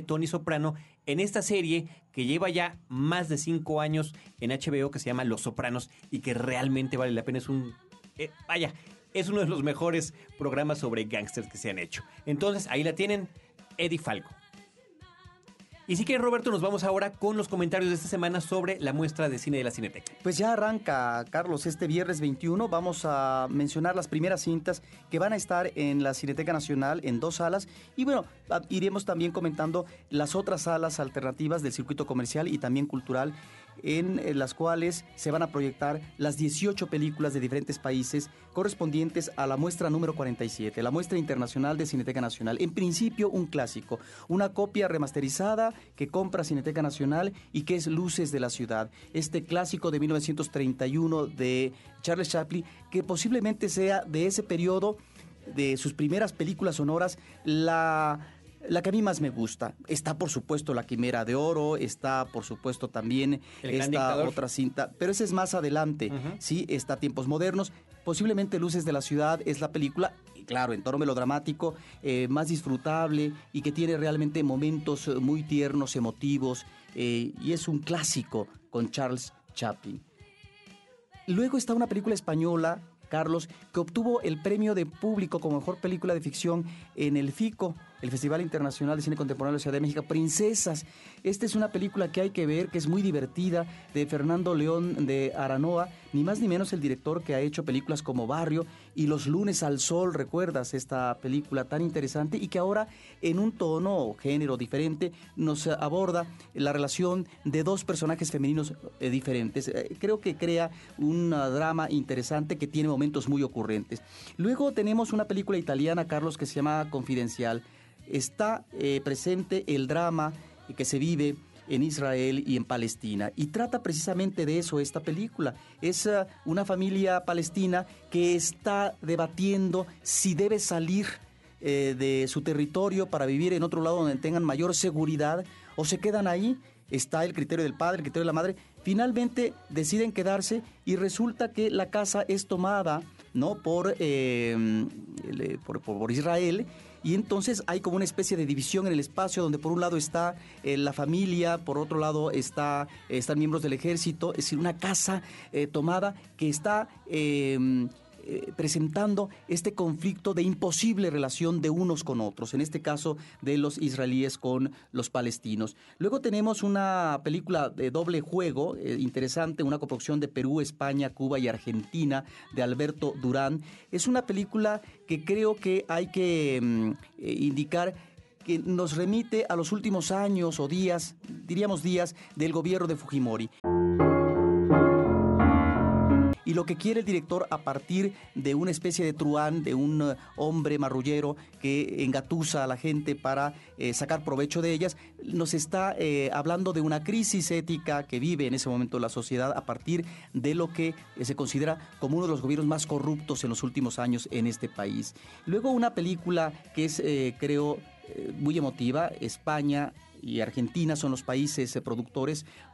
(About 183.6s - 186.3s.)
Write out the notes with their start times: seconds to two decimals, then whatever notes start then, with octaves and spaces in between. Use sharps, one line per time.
183.64 F2
183.99 D#3 C#4 F4 G#4
184.35 F2
184.70 D#3 C#4 F4 G#4
185.05 F1
185.39 D#2 C#3
185.75 F1
186.10 C#3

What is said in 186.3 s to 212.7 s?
Y lo que quiere el director a partir de una especie de truán, de un eh, hombre marrullero que engatusa a la gente para eh, sacar provecho de ellas, nos está eh, hablando de una crisis ética que vive en ese momento la sociedad a partir de lo que se considera como uno de los gobiernos más corruptos en los últimos años en este país. Luego una película que es, creo, muy emotiva, España y Argentina son los países eh, productores.